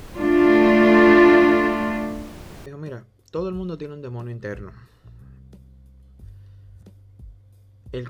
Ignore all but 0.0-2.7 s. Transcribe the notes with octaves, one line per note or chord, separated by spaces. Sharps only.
A3 D4 F4